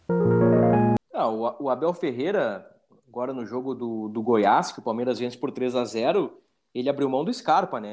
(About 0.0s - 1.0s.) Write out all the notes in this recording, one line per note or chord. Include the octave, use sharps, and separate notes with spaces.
F3 A#4
G#4
A#2
A#4
A#2 C#5
D#5
A#2
F5
G#3 G#5